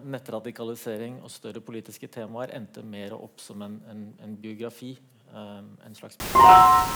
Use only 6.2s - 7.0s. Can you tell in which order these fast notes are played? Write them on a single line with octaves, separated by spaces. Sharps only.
C6 A#5 F#5 E6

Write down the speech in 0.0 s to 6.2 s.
nettradikalisering og større politiske temaer, endte mer opp som en, en, en biografi. Um, en slags